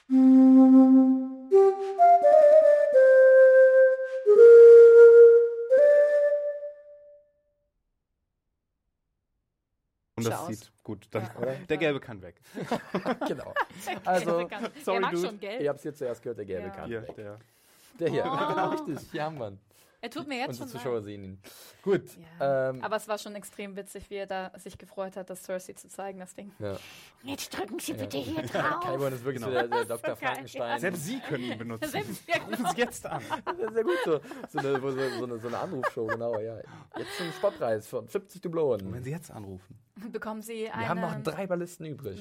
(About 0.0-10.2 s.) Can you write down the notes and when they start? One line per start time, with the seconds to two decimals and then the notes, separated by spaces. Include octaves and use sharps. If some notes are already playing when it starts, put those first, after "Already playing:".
0.10 C4
1.52 G4
1.99 F5
2.23 D5
2.33 D#5
2.42 D5
2.53 D#5
2.63 D5
2.94 C5
4.26 G#4
4.37 A#4
5.70 C5
5.78 D5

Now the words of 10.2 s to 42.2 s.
hübscher Das aus. sieht gut. Dann, Ja. Der Gelbe kann weg. genau. Also, der sorry, mag dude. ihr habt es hier zuerst gehört, der gelbe Ja. kann. Weg. Der. Hier, Oh. genau richtig, hier haben wir ihn. Er tut mir jetzt Unsere schon Zuschauer leid. sehen ihn. Gut. Ja. Ähm, Aber es war schon extrem witzig, wie er da sich gefreut hat, das Cersei zu zeigen, das Ding. ja. Jetzt drücken Sie bitte hier drauf. Kaibon ist wirklich Genau. so der, der Dr. Frankenstein. Selbst Sie können ihn benutzen. Selbst, ja, Rufen Sie jetzt an. Das ist sehr gut so. So eine, so, so eine, so eine Anrufshow, genau, ja. Jetzt ein Spottpreis von 50 Dublonen. Wenn Sie jetzt anrufen. bekommen Sie eine, Wir haben noch drei Ballisten übrig.